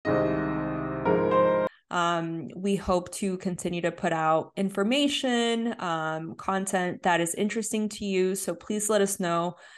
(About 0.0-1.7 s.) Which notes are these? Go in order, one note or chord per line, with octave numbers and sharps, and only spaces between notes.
C2 C3 D#3 G#3 D#5
G#2 F3 G#3 A#4
C5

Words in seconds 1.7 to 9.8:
Um, we hope to continue to put out information, um, content that is interesting to you. So please let us know